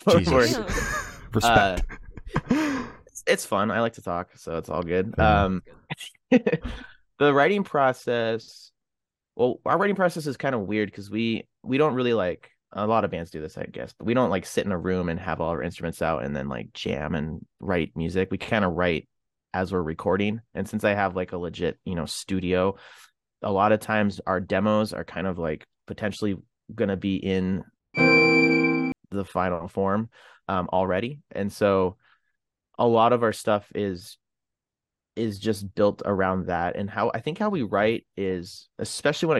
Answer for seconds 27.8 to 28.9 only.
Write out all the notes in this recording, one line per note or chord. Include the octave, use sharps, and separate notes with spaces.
E3 A#3 C4 D7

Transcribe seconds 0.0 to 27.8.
before Jesus. Damn. Respect. it's, it's fun. I like to talk, so it's all good. Um, the writing process. Well, our writing process is kind of weird because we we don't really like a lot of bands do this, I guess, but we don't like sit in a room and have all our instruments out and then like jam and write music. We kind of write as we're recording. And since I have like a legit, you know, studio, a lot of times our demos are kind of like potentially going to be in